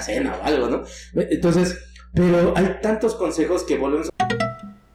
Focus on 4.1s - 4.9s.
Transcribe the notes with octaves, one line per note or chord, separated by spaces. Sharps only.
F#4
A#4
E5